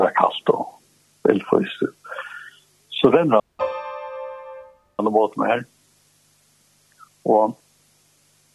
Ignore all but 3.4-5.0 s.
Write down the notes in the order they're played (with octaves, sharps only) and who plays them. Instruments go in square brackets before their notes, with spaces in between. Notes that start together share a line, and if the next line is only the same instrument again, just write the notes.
[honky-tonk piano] C5 D5 A5 D#6